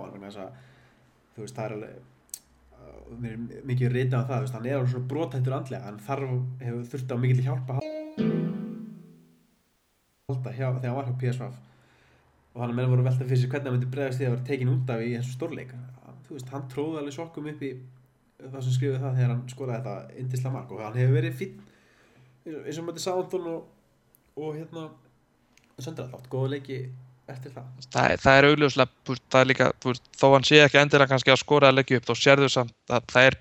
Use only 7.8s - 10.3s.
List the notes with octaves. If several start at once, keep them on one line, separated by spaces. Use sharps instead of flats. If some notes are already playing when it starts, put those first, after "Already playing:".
D#4
E3 F3 G3 A3 B3